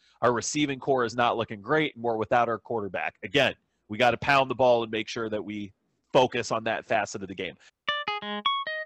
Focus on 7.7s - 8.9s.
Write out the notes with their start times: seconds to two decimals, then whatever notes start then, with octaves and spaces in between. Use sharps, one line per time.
7.89 D5
8.08 G#4
8.22 G#3
8.46 C#6
8.67 D#5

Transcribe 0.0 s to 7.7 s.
Our receiving corps is not looking great, and we're without our quarterback. Again, we got to pound the ball and make sure that we focus on that facet of the game.